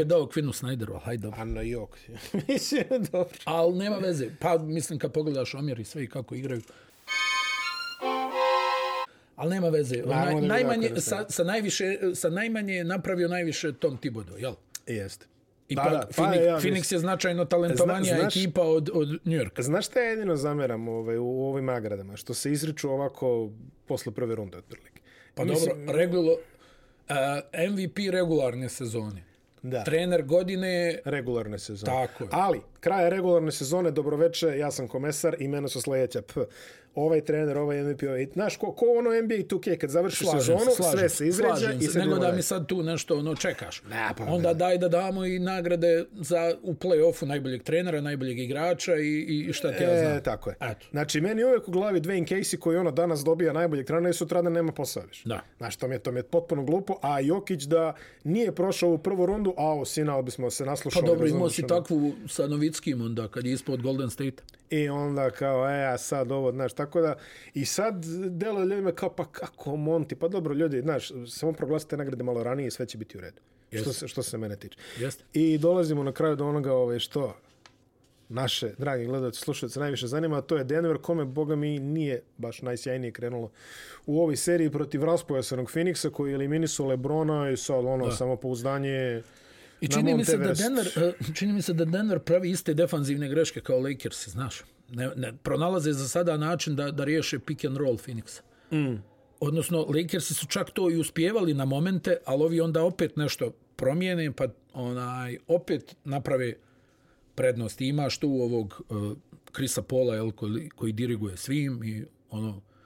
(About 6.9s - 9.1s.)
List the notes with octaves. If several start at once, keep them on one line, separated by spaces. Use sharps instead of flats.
C6 D#6 G6 A6 C#7
F6
C4 F#4 A4 C5 G5
F#4 C5 G#5 A#5 B5 E6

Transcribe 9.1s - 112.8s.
Ali nema veze. Naj, najmanje, sa, sa, najviše, sa najmanje je napravio najviše Tom Thibodeau, jel? Jeste. I Da, pa, da, Phoenix, pa ja Phoenix je značajno talentovanija Zna- znaš- ekipa od, od New Yorka. Znaš šta ja jedino zameram ovaj, u ovim nagradama? Što se izriču ovako posle prve runde, otprilike. Pa Mislim, dobro, regulo, Eh, MVP regularne sezone. Da. Trener godine, regularne sezone. Tako je. Ali, kraja regularne sezone, dobroveče, ja sam komesar, imena su sledeća. P. Ovaj trener, ovaj MVP, ovaj, znaš, ko, ko ono NBA 2K, kad završi slažem sezonu, se, slažem, sve se izređa slažem i se. Nego da mi sad tu nešto ono čekaš. Ne, pa Onda ne. daj da damo i nagrade za u play-offu najboljeg trenera, najboljeg igrača i, i šta ti ja znam. E, tako je. Eto. Znači, meni uvek u glavi Dwayne Casey koji ono danas dobija najboljeg trenera i sutra nema posao više. Da. Znaš, to mi je, to mi je potpuno glupo, a Jokić da nije prošao u prvu rundu, a o, sinal bismo se Pa naslušali. dobro, imao si ono. takvu sa Novickim onda, kad je ispod Golden State. I onda kao, e, a sad ovo, znaš, tako da, i sad delo ljudima kao, pa kako Monti, pa dobro ljudi, znaš, samo proglasite nagrade malo ranije i sve će biti u redu. Što se, što se mene tiče. Jeste. I dolazimo na kraju do onoga, ove, što naše, dragi gledalci, slušalci, najviše zanima, to je Denver, kome, boga mi, nije baš najsjajnije krenulo u ovoj seriji protiv raspojasanog Phoenixa, koji je eliminisao Lebrona i sad ono, da. samopouzdanje I čini mi se da. Denver, eh, čini mi se da Denver pravi iste defanzivne greške kao Lakers, znaš. Ne, ne, pronalaze za sada način da, da riješe pick and roll Phoenixa. Mm. Odnosno, Lakersi su čak to i uspjevali na momente, ali ovi onda opet nešto promijene, pa onaj, opet naprave prednost. I imaš tu ovog uh, Krisa Pola, jel, koji, koji diriguje svim i ono,